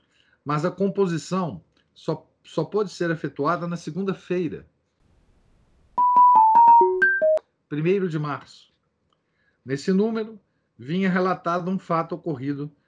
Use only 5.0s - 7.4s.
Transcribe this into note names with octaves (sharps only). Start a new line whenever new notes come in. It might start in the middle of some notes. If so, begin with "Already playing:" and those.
B5
B5
A5
A#5
A#5
F#4
G6
D#5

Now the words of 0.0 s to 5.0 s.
Mas a composição só, só pode ser efetuada na segunda-feira,